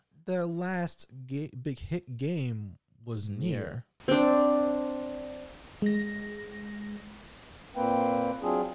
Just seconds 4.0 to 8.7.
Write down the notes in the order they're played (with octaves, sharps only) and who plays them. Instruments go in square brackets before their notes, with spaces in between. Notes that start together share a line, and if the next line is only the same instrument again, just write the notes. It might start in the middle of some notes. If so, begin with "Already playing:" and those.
[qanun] C4 D4
[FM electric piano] G#3 A#6
[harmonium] A#2 A#3 C4 B4 G5
F#3 C4 D4 F4 G#4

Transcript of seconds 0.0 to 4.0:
their last ga- big hit game was NieR,